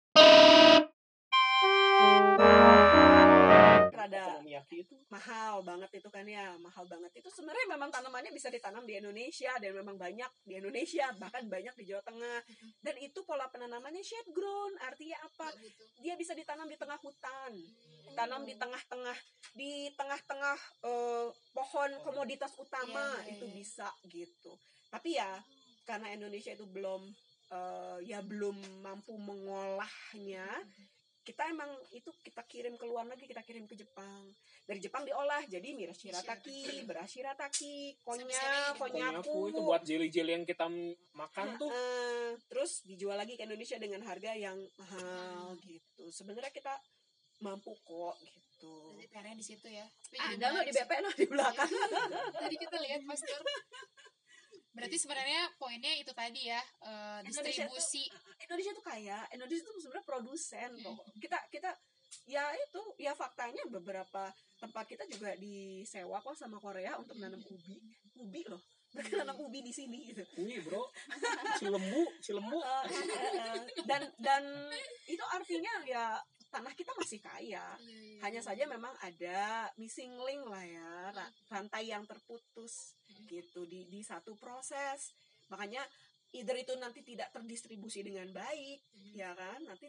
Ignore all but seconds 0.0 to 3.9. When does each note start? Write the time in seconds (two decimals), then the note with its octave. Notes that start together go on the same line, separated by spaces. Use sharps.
0.16 D#4 E4
1.32 G5 C6
1.63 G4
2.00 G#3
2.38 E2 G#3 A#3 D5 E6
2.93 F#2 D#4
3.48 G#2 C3 A3 D#5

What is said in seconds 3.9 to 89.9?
rada- okonomiyaki itu. mahal banget itu kan ya mahal banget. Itu sebenarnya memang tanamannya bisa ditanam di Indonesia dan memang banyak di Indonesia bahkan banyak di Jawa Tengah. Dan itu pola penanamannya shade grown artinya apa? Nggak butuh. dia bisa ditanam di tengah hutan tanam di tengah-tengah di tengah-tengah eh, pohon komoditas utama Iya, iya, itu iya. bisa gitu. Tapi ya karena Indonesia itu belum eh, ya belum mampu mengolahnya kita emang itu kita kirim ke luar negeri kita kirim ke Jepang. Dari Jepang diolah jadi miras shirataki beras shirataki konyak Seri-seri. konyaku. Itu buat jeli-jeli yang kita makan tuh. Terus dijual lagi ke Indonesia dengan harga yang mahal gitu. Sebenarnya kita mampu kok gitu. Berarti PR-nya di situ ya. Tapi jadi ada lo menarik di. BP lo di belakang. tadi kita lihat master berarti sebenarnya poinnya itu tadi ya eh, Indonesia distribusi. Indonesia tuh kaya. Indonesia tuh sebenarnya produsen Hmm. kok kita kita ya itu ya faktanya beberapa tempat kita juga disewa kok sama Korea untuk nanam ubi. Ubi loh. Mereka nanam ubi di sini gitu. Wih bro, si lembu, si lembu. Eh, eh, eh. dan dan itu artinya ya tanah kita masih kaya Iya, iya. hanya saja memang ada missing link lah ya ra- rantai yang terputus gitu di di satu proses makanya either itu nanti tidak terdistribusi dengan baik ya kan nanti